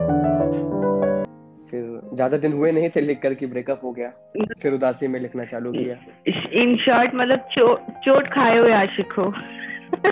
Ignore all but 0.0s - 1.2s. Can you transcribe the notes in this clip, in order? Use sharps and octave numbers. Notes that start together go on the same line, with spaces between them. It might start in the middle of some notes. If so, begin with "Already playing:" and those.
Already playing: E2 B3 C#5 D5
D3 F#5
E5
E3 C#5
G3
B4
C#5